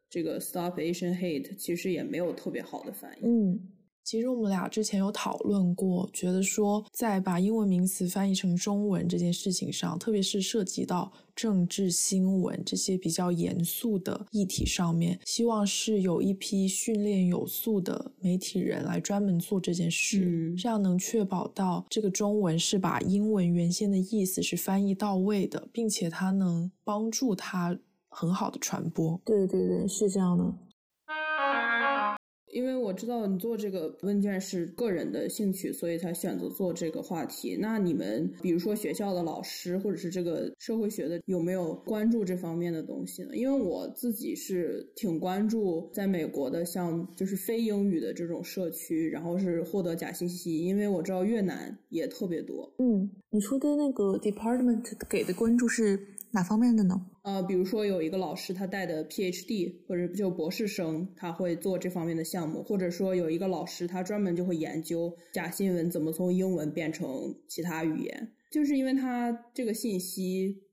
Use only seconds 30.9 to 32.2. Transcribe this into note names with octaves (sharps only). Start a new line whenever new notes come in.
D#4
C#4
A#3
A#3
C#4
G#3